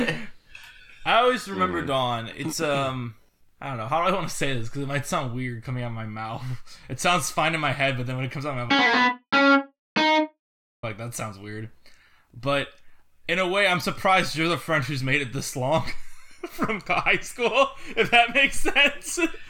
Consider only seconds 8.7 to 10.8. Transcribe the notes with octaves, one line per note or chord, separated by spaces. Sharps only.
C#4
B3
A#3
B3
C#4
D#4